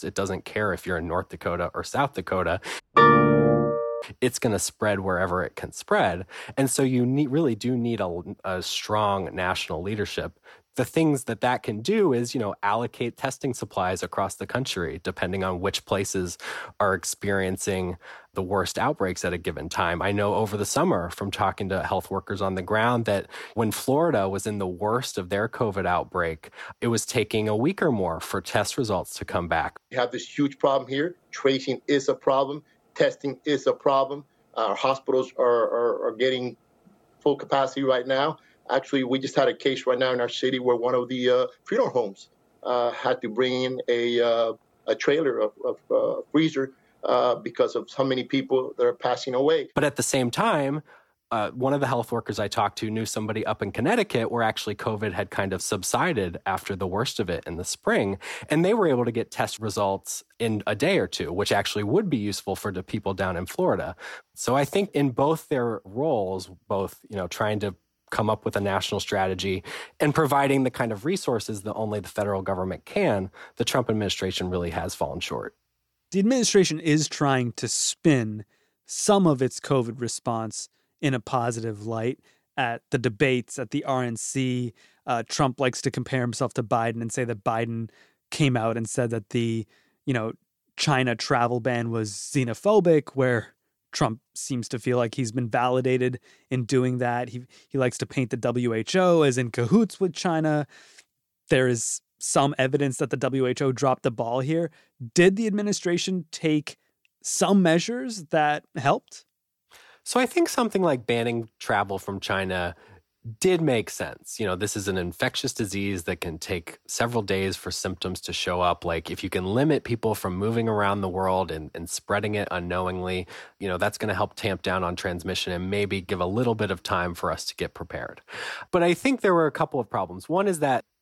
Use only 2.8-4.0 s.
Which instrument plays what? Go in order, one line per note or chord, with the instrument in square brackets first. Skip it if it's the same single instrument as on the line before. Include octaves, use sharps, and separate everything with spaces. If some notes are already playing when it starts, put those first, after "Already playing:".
[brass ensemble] D2 A#2 [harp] A#4 D5 D6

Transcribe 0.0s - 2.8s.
It doesn't care if you're in North Dakota or South Dakota.